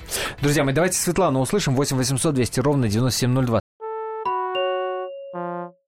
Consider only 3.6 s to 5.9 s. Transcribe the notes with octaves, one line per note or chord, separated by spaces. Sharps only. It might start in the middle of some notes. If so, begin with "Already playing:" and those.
A4
F#4 B5
C#5 F7
F3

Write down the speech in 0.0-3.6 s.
Друзья мои, давайте Светлану услышим. 8 800 200 ровно 9702.